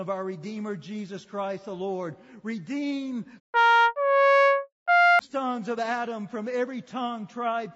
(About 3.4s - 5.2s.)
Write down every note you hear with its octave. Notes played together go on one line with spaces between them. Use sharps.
A#4
C#5
F5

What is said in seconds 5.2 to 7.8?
sons of Adam from every tongue, tribe,